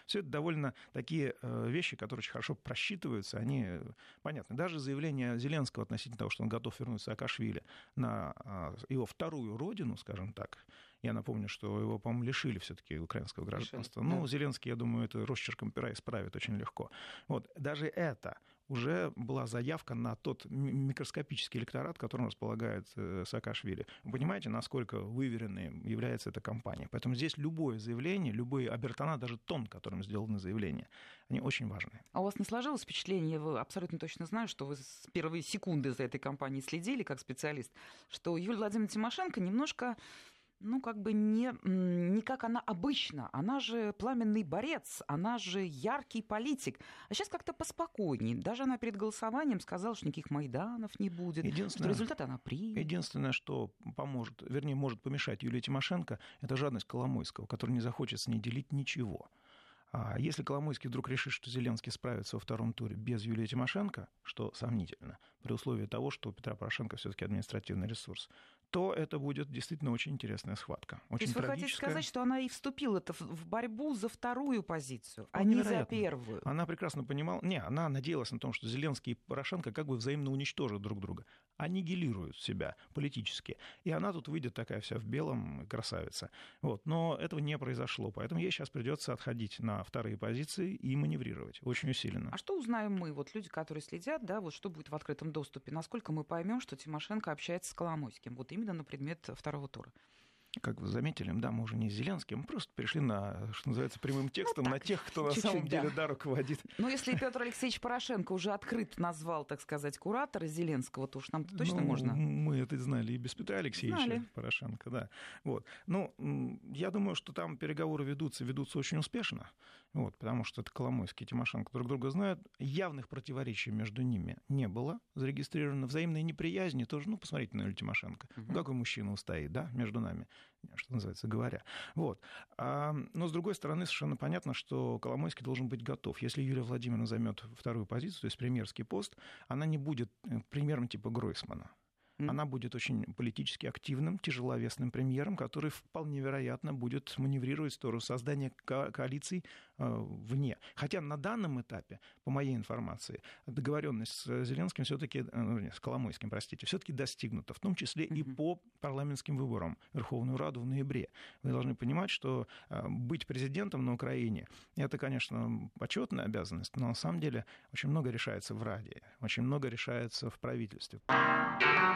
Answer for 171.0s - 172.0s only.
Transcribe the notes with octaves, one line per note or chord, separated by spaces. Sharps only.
C3 D#3 G3 A#3
D3 A#3 F#4 G4
F#3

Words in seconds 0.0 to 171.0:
Все это довольно такие э, вещи, которые очень хорошо просчитываются, они э, понятны. Даже заявление Зеленского относительно того, что он готов вернуться Саакашвили на а, его вторую родину, скажем так, я напомню, что его, по-моему, лишили все-таки украинского гражданства. Лишили, ну, да. Зеленский, я думаю, это росчерком пера исправит очень легко. Вот. Даже это уже была заявка на тот микроскопический электорат, которым располагает э, Саакашвили. Вы понимаете, насколько выверенной является эта компания. Поэтому здесь любое заявление, любые обертона, даже тон, которым сделаны заявления, они очень важны. А у вас не сложилось впечатление, вы абсолютно точно знаю, что вы с первой секунды за этой компанией следили как специалист, что Юлия Владимировна Тимошенко немножко ну, как бы не, не как она обычно. Она же пламенный борец, она же яркий политик. А сейчас как-то поспокойнее. Даже она перед голосованием сказала, что никаких Майданов не будет, что результаты она примет. Единственное, что поможет, вернее, может помешать Юлии Тимошенко, это жадность Коломойского, который не захочет с ней делить ничего. А если Коломойский вдруг решит, что Зеленский справится во втором туре без Юлии Тимошенко, что сомнительно, при условии того, что у Петра Порошенко все-таки административный ресурс, то это будет действительно очень интересная схватка. Очень то есть вы хотите сказать, что она и вступила в борьбу за вторую позицию, а не за первую? Она прекрасно понимала... Не, она надеялась на том, что Зеленский и Порошенко как бы взаимно уничтожат друг друга, аннигилируют себя политически. И она тут выйдет такая вся в белом, красавица. Вот. Но этого не произошло, поэтому ей сейчас придется отходить на вторые позиции и маневрировать очень усиленно. А что узнаем мы, вот люди, которые следят, да, вот что будет в открытом доступе, насколько мы поймем, что Тимошенко общается с Коломойским? Вот именно на предмет второго тура как вы заметили, да, мы уже не с Зеленским, мы просто перешли на, что называется, прямым ну текстом, ну, так, на тех, кто на самом да. деле да, руководит. Но если Петр Алексеевич Порошенко уже открыто назвал, так сказать, куратора Зеленского, то уж нам -то точно ну, можно. Мы это знали и без Петра Алексеевича знали. Порошенко, да. Вот. Ну, я думаю, что там переговоры ведутся, ведутся очень успешно, вот, потому что это Коломойский и Тимошенко друг друга знают. Явных противоречий между ними не было зарегистрировано. Взаимной неприязни тоже, ну, посмотрите на Юлию Тимошенко. Угу. Какой мужчина устоит, да, между нами что называется, говоря. Вот. А, но, с другой стороны, совершенно понятно, что Коломойский должен быть готов. Если Юлия Владимировна займет вторую позицию, то есть премьерский пост, она не будет э, премьером типа Гройсмана. Mm. Она будет очень политически активным, тяжеловесным премьером, который вполне вероятно будет маневрировать в сторону создания ко- коалиций э, вне. Хотя на данном этапе, по моей информации, договоренность с Зеленским все-таки, э, ну, с Коломойским, простите, все-таки достигнута, в том числе mm-hmm. и по парламентским выборам Верховную Раду в ноябре. Вы должны понимать, что э, быть президентом на Украине это, конечно, почетная обязанность, но на самом деле очень много решается в Раде, очень много решается в правительстве.